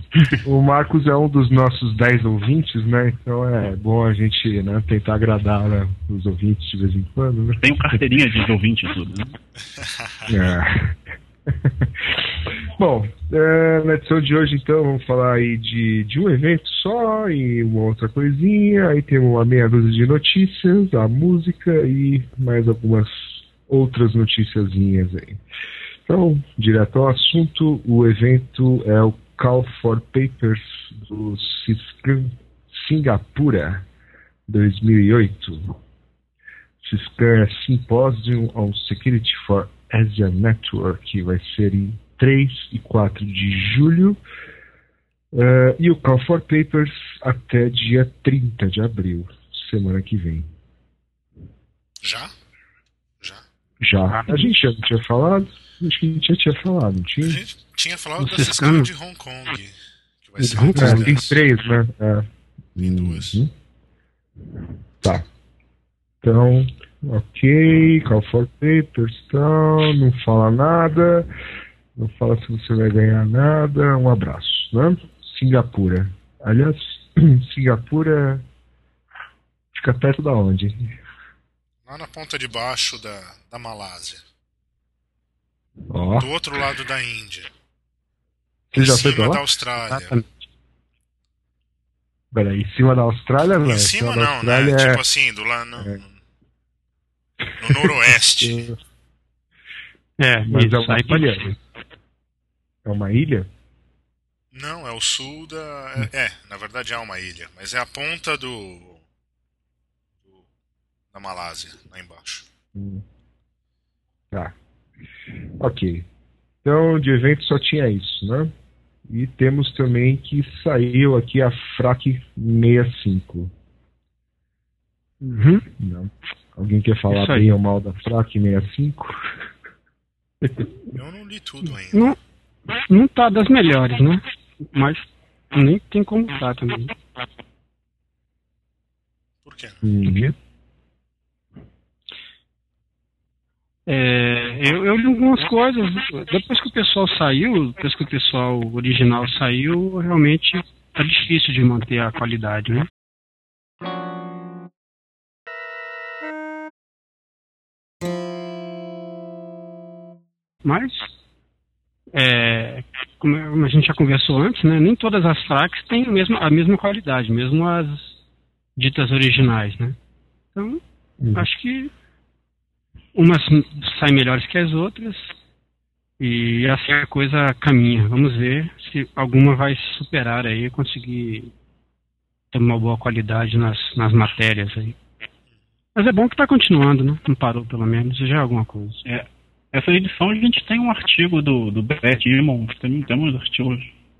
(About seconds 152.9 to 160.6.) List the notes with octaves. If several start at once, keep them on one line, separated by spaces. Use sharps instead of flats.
F3 F#3 A#3 C#4 D4 F#4
A#4 B4 E5
D#4
F3 E4